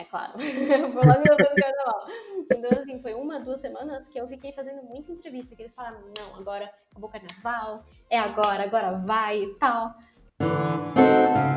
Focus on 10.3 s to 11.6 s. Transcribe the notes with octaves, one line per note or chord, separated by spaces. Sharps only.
D3 E3
C4 D#4 F#4 A4 C5
C#3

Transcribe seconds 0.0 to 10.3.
Claro. foi lá no carnaval. Então, assim, foi uma, duas semanas que eu fiquei fazendo muita entrevista, que eles falaram, não, agora acabou o carnaval, é agora, agora vai e tal.